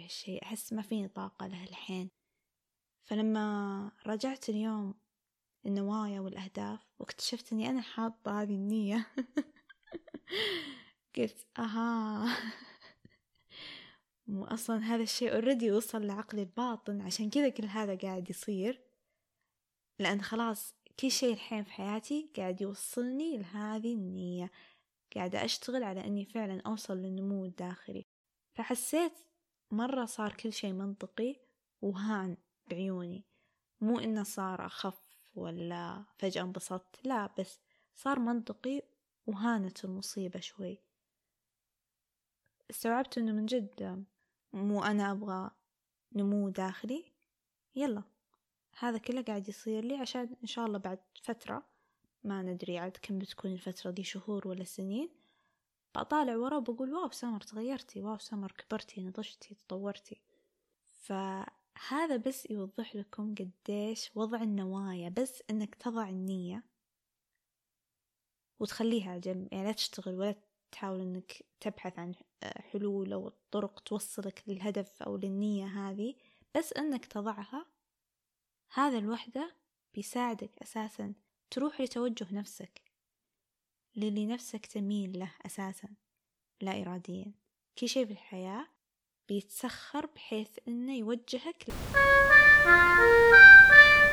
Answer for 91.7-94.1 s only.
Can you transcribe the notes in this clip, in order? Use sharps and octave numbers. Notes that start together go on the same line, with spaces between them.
C#5
D5
F4
A#4
G5
D5